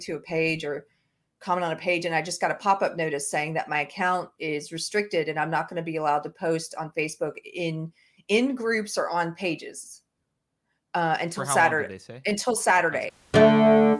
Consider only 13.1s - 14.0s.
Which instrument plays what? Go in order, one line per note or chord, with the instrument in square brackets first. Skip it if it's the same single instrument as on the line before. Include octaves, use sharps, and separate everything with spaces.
[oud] D3 A3